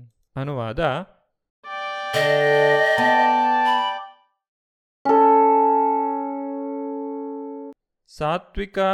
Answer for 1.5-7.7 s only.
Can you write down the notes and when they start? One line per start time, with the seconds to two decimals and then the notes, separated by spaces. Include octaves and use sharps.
1.67 D5 G5
2.14 D3 D#5
2.98 B3 A5
3.66 B5
5.05 C#4 A4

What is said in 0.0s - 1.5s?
ಅನುವಾದ,